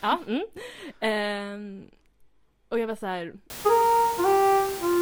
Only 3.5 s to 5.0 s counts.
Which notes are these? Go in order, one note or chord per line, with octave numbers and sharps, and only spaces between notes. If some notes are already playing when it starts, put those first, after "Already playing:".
G#4
A#4
F4
G4
F4